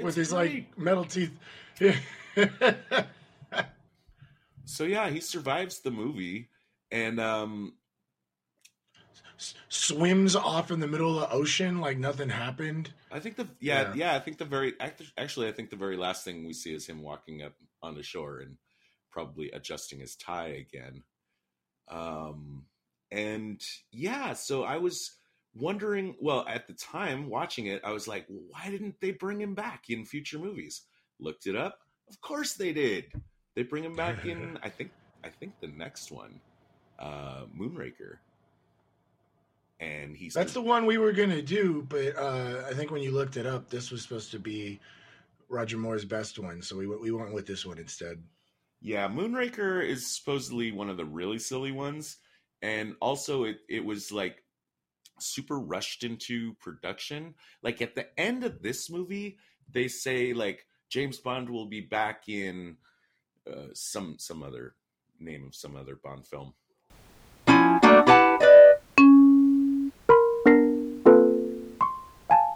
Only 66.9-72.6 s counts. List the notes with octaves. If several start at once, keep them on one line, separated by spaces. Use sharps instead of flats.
F3 C#4 E4 G#5
G3 A3 A#3 D4 F#4
E4 G4 B4 F#5 A5
B4 D5 D#5
C#4
A#4 B5 C6
B3 D4 A#4 A#6 C7
A#3 C4 F4 A4 B4
C6 C#6
F5 G#5 A5